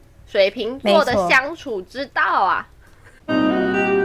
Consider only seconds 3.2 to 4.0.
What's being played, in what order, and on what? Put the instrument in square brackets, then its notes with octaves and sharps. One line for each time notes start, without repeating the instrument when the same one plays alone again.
[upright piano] C2 A#2 G3 C4 [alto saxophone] D#4
[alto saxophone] F#4
G4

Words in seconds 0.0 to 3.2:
水瓶座的相处之道啊，